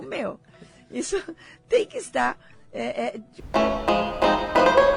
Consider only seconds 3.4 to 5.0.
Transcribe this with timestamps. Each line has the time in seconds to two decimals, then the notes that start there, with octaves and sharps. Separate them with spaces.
3.54 E3 A3 C#4
3.88 F3 G#3
4.22 F3 G#3 C4 D#4
4.55 F3 A3 C4 D#4 B4
4.66 C5
4.77 C#5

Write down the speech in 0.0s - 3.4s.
O meu. Isso tem que estar. É, é,